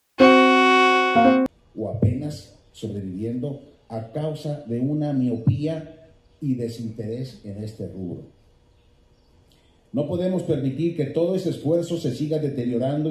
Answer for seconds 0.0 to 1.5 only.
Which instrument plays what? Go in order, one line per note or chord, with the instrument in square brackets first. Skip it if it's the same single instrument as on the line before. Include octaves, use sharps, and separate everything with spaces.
[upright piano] C4 [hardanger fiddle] F#4
[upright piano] A#3
C4